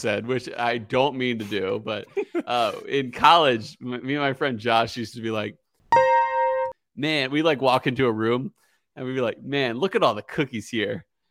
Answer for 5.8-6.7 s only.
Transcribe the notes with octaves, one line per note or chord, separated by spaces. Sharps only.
C5 A#5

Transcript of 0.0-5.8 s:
said which i don't mean to do but uh in college m- me and my friend josh used to be like